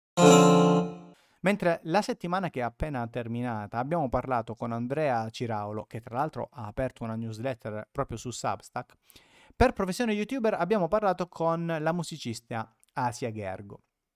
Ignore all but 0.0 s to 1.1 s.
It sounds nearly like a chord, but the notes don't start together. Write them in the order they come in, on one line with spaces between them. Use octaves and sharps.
F3 D3 C#4 C4